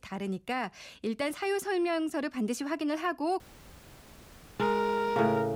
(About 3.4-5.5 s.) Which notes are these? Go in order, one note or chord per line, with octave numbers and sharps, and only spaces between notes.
G#3 A#4
A2 C#3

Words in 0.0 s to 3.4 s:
다르니까 일단 사유 설명서를 반드시 확인을 하고